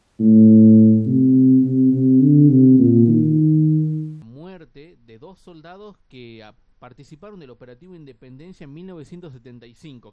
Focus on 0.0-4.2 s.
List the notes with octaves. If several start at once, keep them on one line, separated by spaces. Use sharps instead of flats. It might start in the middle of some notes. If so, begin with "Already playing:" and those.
A2
C3
C3
C3
D3
C3
A#2
D#3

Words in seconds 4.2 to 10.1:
muerte de dos soldados que ah, participaron del operativo Independencia en 1975,